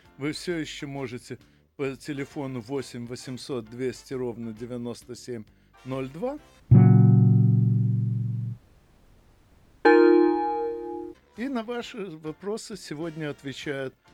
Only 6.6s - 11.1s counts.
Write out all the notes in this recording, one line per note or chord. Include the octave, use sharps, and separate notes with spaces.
A#2 C#3 F#3
D#4 F4 A#4 G#5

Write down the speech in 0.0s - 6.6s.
вы все еще можете по телефону 8 800 200 ровно 9702.